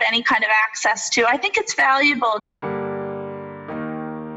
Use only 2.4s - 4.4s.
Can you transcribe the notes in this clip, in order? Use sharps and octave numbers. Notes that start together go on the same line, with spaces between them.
G2 D3 G3 A#3
D#2 D#3 A#3 D#4